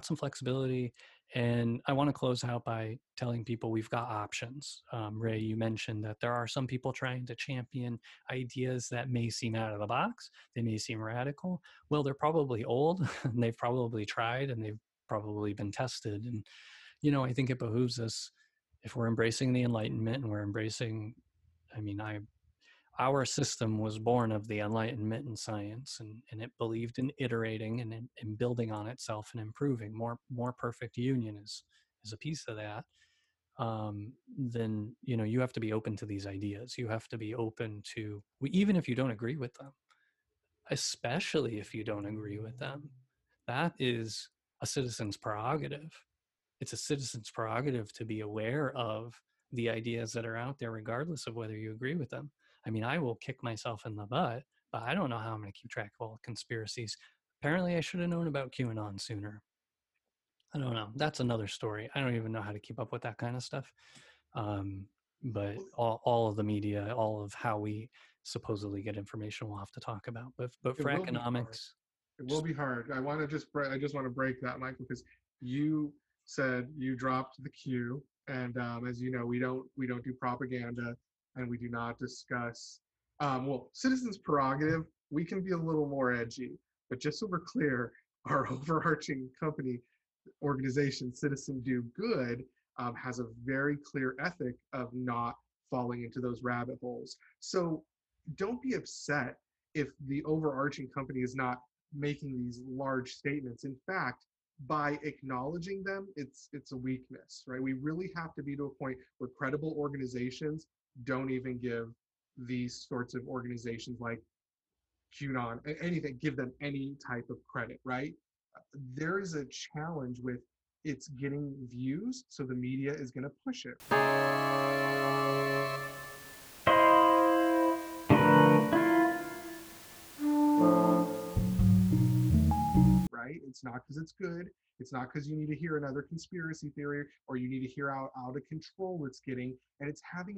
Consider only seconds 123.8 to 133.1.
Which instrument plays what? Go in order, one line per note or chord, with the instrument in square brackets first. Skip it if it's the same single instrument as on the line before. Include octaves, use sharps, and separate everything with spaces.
[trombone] C#3 [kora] D#4 G#4 [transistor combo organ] C#5 E5 C6 [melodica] D5
[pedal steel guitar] E4 C5 D#5 F5 C6
D3 F3 A3 A#4 B4
E4 F4
[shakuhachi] D4
[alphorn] A2 [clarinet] F3
[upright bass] A#2 F#3
[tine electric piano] G#2 [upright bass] F#3
[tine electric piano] B2 D#4
E2 D#3 A3
G#5
[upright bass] C2 [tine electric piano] F#3 D#4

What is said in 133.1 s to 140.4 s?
right? It's not because it's good. It's not because you need to hear another conspiracy theory or you need to hear how out of control it's getting, and it's having